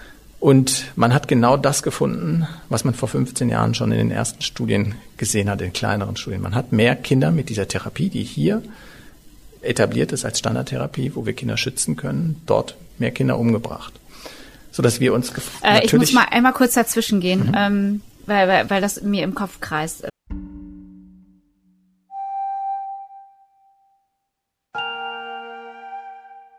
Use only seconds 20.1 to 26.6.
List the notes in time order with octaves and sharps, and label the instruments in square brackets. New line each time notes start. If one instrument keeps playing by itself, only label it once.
[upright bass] F#3 D4
[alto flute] G5
[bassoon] A#3 [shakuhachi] G5 [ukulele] G#5 A#5 [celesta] F6 F7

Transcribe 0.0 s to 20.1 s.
Und man hat genau das gefunden, was man vor 15 Jahren schon in den ersten Studien gesehen hat, in kleineren Studien. Man hat mehr Kinder mit dieser Therapie, die hier etabliert ist als Standardtherapie, wo wir Kinder schützen können, dort mehr Kinder umgebracht. So dass wir uns äh, Ich muss mal einmal kurz dazwischen gehen, mhm. ähm, weil, weil, weil das mir im Kopf kreist.